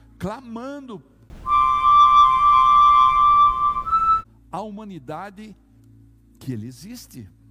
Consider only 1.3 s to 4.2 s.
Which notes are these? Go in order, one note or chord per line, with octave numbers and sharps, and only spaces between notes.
C6 D6
E6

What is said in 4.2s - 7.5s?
à humanidade que Ele existe.